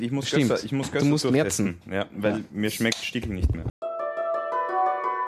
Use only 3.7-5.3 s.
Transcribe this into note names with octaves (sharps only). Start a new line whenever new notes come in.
E5
D5
E5
D5
B4
F#4
D5
B4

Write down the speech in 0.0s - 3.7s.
ich muss Stimmt. Gösser, ich muss Du Gösser musst durchtesten. Ja, weil mir schmeckt Stickel nicht mehr.